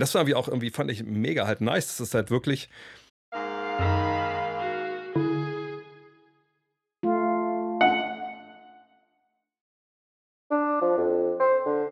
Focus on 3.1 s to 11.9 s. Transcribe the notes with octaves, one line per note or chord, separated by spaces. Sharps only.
G#2 A#3 F5
F#2 D#3 B5
F#4
D3 E4 G#4
A3 F4
F#5
D4
F3
F2
C5
D3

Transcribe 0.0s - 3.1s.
Das war irgendwie auch irgendwie, fand ich mega halt nice. Das ist halt wirklich,